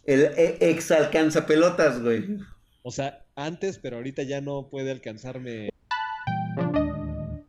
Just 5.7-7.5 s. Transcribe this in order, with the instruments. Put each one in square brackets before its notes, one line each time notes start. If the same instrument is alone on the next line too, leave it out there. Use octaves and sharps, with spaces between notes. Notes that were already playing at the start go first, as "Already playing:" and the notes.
[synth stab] A5 B5 F#6
[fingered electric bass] A#2 E3 G3 [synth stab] G5
[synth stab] C#3 F3 D4
[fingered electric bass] D1 D#2 G#3 [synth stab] D4 D#5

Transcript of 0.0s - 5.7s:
El e, ex alcanzapelotas, güey. O sea, antes, pero ahorita ya no puede alcanzarme.